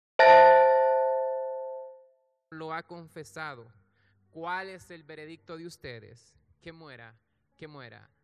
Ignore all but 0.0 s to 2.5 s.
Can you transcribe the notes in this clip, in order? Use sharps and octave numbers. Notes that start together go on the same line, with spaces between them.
C5 E5 A5 F#6 A6 A#6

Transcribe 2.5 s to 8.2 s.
lo ha confesado. ¿Cuál es el veredicto de ustedes? Que muera, que muera,